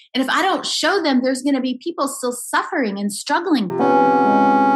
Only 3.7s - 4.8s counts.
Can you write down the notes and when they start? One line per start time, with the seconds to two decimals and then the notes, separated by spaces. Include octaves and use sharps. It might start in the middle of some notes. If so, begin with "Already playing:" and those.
Already playing: C3 F3
3.79 B3 C#4
4.24 G#3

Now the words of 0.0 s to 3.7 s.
And if I don't show them, there's going to be people still suffering and struggling